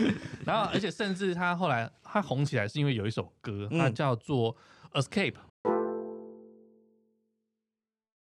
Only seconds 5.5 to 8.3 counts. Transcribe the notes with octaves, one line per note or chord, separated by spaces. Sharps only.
A3 F4 G4 A4 B4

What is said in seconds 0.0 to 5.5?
然后，而且甚至他后来他红起来是因为有一首歌，它叫做《Escape》。